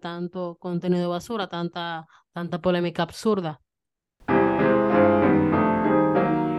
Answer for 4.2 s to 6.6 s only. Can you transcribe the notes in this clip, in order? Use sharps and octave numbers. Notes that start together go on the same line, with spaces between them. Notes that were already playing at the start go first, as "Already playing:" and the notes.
E2 C3 E3 G3
C3 E3 G#3 C4
G2 E3 G#3 C4 F4
F#2 D#3 G3 B3
F2 C3 F3 A3 D4
D#3 G3 C4 D#4 G#4
D#3 F#3 A#3